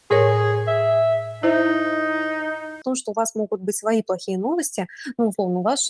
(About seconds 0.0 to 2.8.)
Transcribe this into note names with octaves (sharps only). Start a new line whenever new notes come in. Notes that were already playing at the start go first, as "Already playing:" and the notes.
A2 G#4 A#4 C#5
E5
D#4 E4 C5 E5